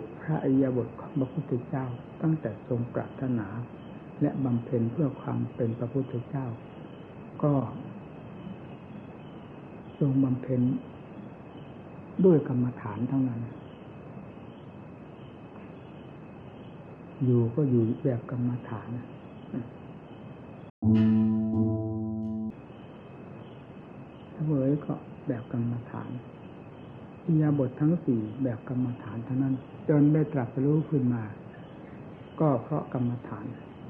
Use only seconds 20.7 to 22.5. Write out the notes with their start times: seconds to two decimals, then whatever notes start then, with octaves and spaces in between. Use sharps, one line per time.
20.82 A2 A3 E4
21.53 A2 A3 E4